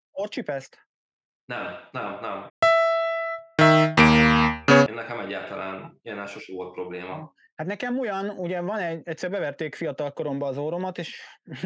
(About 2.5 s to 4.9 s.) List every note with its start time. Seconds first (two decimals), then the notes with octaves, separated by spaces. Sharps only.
2.62 E5
3.59 D#3 E5
3.97 D#2 A#3 D7
4.68 C#3 B3 C#5